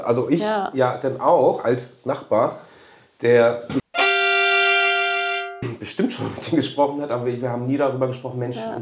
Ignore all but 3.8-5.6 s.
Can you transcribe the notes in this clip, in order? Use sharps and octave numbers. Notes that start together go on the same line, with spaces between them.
G4 F5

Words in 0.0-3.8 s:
also ich ja, ja dann auch als Nachbar, der